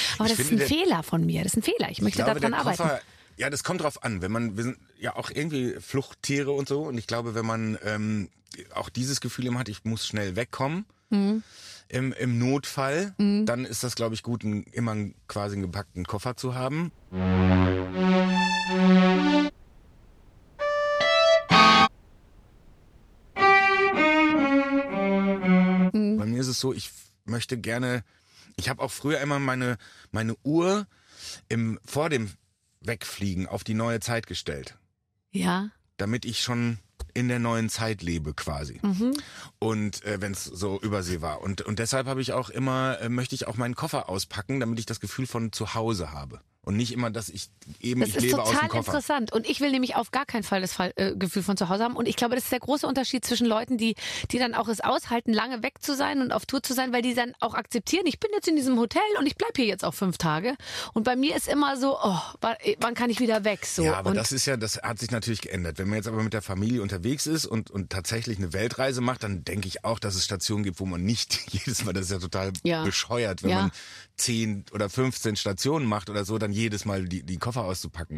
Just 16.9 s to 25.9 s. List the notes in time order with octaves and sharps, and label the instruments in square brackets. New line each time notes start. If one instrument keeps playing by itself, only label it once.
[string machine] F#2
F#3
A5
F#3
D4
[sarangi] D5
[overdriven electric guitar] E5
[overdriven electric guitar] F2 G#4 [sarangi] A3 [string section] G5 C#6 D#6
[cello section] G4
D#4
C#4
G3
F#3